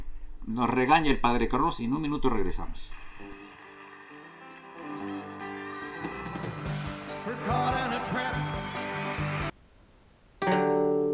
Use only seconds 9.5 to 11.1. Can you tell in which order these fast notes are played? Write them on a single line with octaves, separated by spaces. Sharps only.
G4 F#3 D3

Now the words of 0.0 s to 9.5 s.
nos regaña el padre Carlos y en un minuto regresamos. We're caught in a trap.